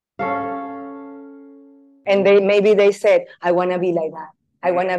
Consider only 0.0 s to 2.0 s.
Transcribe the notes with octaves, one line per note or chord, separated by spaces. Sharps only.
C#4 A4 F5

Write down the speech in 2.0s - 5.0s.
and they maybe they said, "I want to be like that." I want to